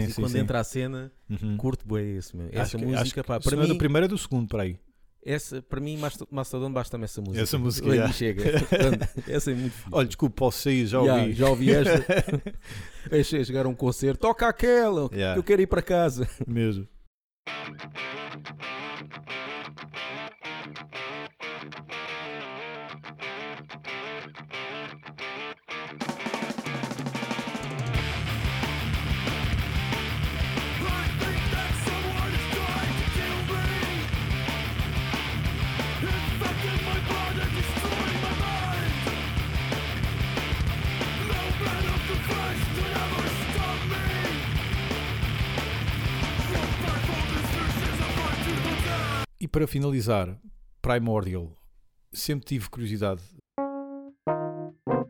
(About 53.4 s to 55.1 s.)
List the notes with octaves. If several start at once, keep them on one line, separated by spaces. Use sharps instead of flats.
C#4
D#3 D#4 F4
C3 D#3 A#3 B3 C5